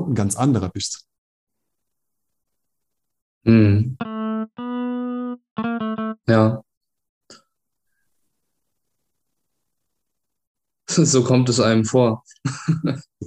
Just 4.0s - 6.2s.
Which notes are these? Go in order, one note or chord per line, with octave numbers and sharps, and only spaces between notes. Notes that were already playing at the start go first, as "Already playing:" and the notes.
A#3
A3
B3
A3
A#3
A3
A3